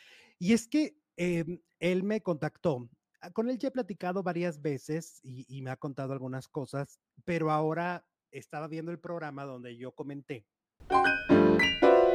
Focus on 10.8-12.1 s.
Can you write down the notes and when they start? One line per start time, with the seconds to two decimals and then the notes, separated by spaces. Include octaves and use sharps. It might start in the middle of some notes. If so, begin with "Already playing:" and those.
10.90 F#4 G5 C6
11.04 F#6 G6 D#7
11.29 G2 F3 G3 A3
11.59 B6 D7 F7
11.82 F4 F#4 B4 C5 D5 E5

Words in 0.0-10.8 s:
Y es que em, él me contactó. ah, Con él ya he platicado varias veces y me ha contado algunas cosas, pero ahora estaba viendo el programa donde yo comenté